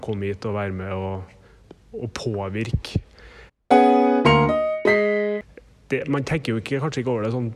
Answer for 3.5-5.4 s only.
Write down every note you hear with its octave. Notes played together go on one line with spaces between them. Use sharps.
B3 C#4 G#4 F#5 G#5
D2 A#3 A#4 C6 C#7 F7
D#5
G#3 D#5 B6 C7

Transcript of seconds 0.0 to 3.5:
komme hit og være med og, og påvirke.